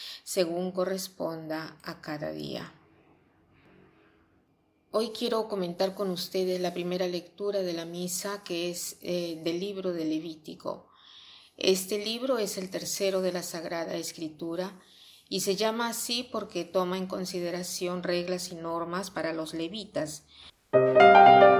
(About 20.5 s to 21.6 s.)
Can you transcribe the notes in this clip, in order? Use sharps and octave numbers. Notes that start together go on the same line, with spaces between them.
C3 D#5
D#5
G3 F5
G5
C3 F5
D5